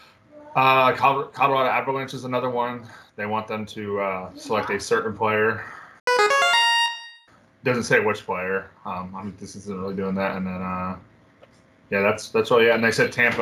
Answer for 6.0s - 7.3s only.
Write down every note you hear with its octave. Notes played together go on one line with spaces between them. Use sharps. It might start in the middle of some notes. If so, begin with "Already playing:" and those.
B4
G#4
C#5
F5
A#5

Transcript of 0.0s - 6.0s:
Uh, Colorado Avalanche is another one. They want them to uh, select a certain player.